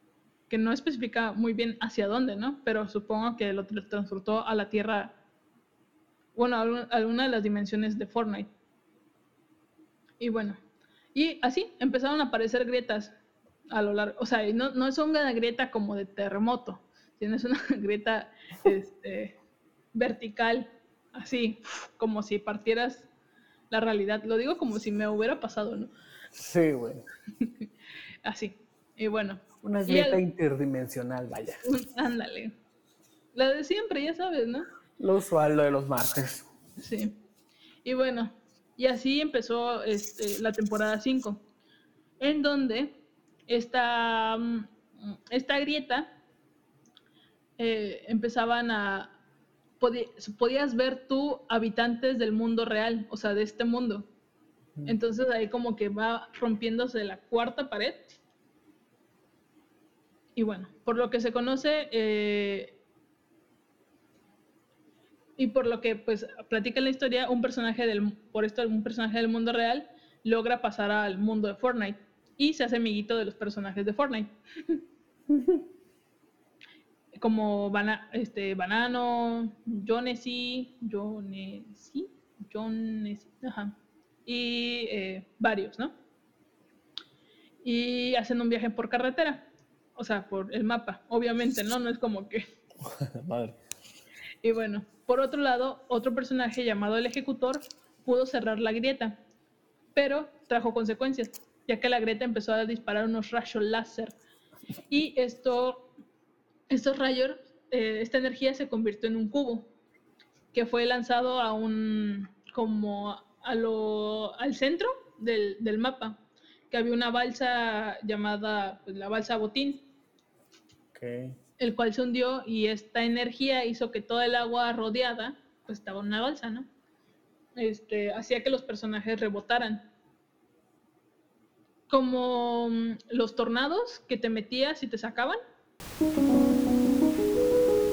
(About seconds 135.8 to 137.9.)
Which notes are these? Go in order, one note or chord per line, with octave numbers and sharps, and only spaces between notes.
D#4
C#4
B3
C#4
C#4
B3
C#4
D#4
G#4
B4
B4
G#4